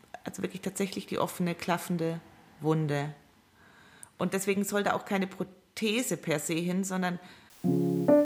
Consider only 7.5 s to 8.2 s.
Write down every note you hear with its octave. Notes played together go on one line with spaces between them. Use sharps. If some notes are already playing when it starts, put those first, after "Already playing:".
C#3 F3
D4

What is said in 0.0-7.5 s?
also wirklich tatsächlich die offene, klaffende Wunde. Und deswegen sollte auch keine Prothese Prothese per se hin, sondern